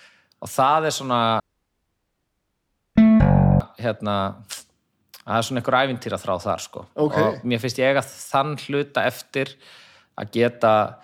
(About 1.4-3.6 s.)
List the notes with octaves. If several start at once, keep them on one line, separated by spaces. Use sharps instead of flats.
A3
F#1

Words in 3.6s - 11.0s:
hérna það er svona einhver ævintýra þrá þar sko Ok. og mér finnst ég eiga þann hluta eftir að geta